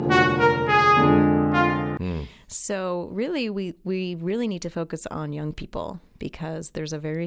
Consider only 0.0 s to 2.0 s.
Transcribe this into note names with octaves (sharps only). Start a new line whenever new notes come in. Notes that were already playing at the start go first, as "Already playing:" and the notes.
Already playing: F1 D#2 D3 F3 G#3
F#4
A#4
G#4
F2 D3 G#3
F4